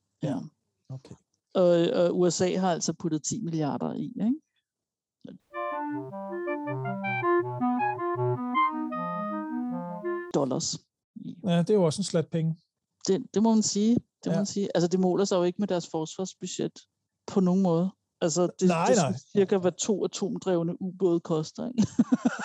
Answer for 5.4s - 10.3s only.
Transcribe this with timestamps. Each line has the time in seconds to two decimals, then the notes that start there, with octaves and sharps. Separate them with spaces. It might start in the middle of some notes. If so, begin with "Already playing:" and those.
5.53 F4 D5
5.72 D4
5.91 C3
6.10 G3
6.29 F4
6.47 D4 D5
6.66 C3 D5
6.85 G3 F5
7.03 B2 G5
7.23 F4
7.41 B2
7.60 B3
7.79 B2 G#5
7.97 F4
8.16 B2
8.35 B3
8.55 D#4 C6
8.73 B3
8.91 F3 D#5
9.11 G#3
9.29 D#4
9.48 B3
9.67 F3
9.86 G#3
10.04 F4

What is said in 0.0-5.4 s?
ja. Okay. Og, og USA har altså puttet 10 milliarder i, ikke?